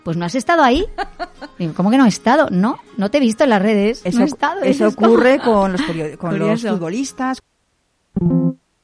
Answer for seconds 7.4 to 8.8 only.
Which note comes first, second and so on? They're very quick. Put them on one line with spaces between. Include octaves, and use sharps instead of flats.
G3 F3 E3 C4